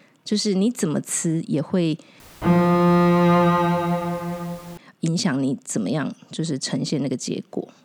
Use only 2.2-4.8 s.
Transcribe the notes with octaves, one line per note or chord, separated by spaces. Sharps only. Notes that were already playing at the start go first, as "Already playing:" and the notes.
F3